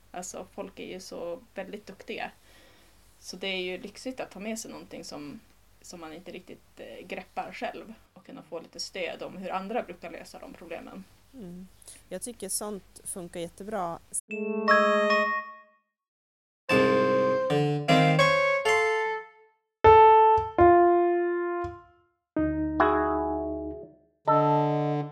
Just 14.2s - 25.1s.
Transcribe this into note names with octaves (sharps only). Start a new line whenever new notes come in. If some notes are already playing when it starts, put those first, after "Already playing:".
G#3 A3 E7
D#5 C#6 E6 G#6 A#6
C#6 A#6 D#7
C2 G#2 C5 A5
D3
D#3 G3 C4 F5
C5 C#5 C#6
A4 F5 C6
A4
F4
D2 D#4
E4 F#4 G#4
D3 A4 D#5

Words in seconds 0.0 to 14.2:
Alltså folk är ju så väldigt duktiga. Så det är ju lyxigt att ta med sig någonting som, som man inte riktigt eh, greppar själv kunna få lite stöd om hur andra brukar lösa de problemen. Mm. Jag tycker sånt funkar jättebra